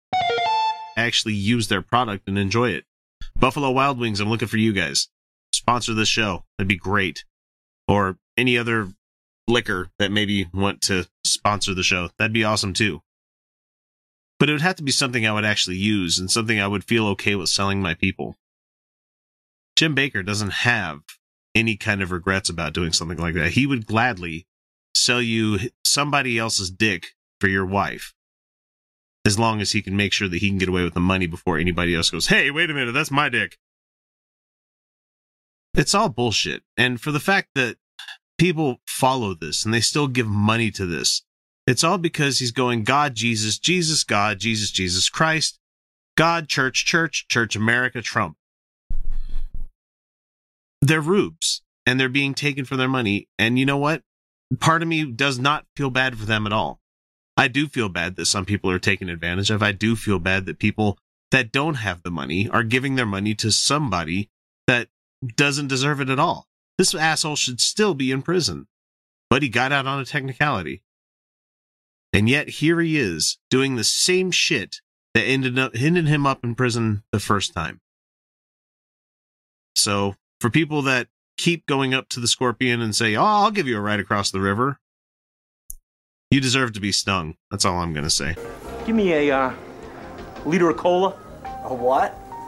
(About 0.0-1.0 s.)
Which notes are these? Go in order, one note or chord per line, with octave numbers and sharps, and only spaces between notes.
F#5
F5
A#4
F5
A5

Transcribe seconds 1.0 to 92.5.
actually use their product and enjoy it. Buffalo Wild Wings, I'm looking for you guys. Sponsor this show. That'd be great. Or any other liquor that maybe want to sponsor the show. That'd be awesome too. But it would have to be something I would actually use and something I would feel okay with selling my people. Jim Bakker doesn't have any kind of regrets about doing something like that. He would gladly sell you somebody else's dick for your wife as long as he can make sure that he can get away with the money before anybody else goes, Hey, wait a minute, that's my dick. It's all bullshit. And for the fact that people follow this and they still give money to this, it's all because he's going God, Jesus, Jesus, God, Jesus, Jesus Christ, God, Church, Church, Church America, Trump. They're rubes and they're being taken for their money. And you know what? Part of me does not feel bad for them at all. I do feel bad that some people are taken advantage of. I do feel bad that people that don't have the money are giving their money to somebody that doesn't deserve it at all. This asshole should still be in prison, but he got out on a technicality. And yet here he is doing the same shit that ended up ended him up in prison the first time. So for people that keep going up to the scorpion and say, "Oh, I'll give you a ride across the river," You deserve to be stung. That's all I'm gonna say. Give me a uh, liter of cola. A what?